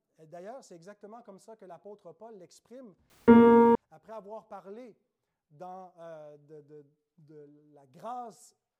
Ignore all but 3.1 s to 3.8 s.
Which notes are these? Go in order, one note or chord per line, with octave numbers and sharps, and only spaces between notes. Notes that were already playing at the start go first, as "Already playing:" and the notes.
A#3